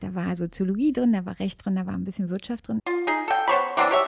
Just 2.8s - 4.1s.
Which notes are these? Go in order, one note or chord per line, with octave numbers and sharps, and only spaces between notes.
F4
D#4 G#4
A4 G5
B3 C5 C#5 B5
E3 F#3 C4 D4
G4 C#5 E5